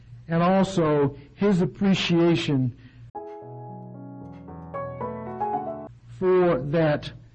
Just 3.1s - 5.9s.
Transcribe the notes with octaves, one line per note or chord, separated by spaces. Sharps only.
E4 G#4 G#5
B2
F#3
C#4
E2
E2
B2 C#5 C#6
A3 B4 B5
F#4
G#4 G#5
D3 F#5
E5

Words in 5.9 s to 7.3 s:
for that